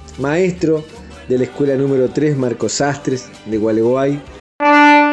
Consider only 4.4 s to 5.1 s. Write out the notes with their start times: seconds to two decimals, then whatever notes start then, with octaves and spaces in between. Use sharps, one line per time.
4.61 D4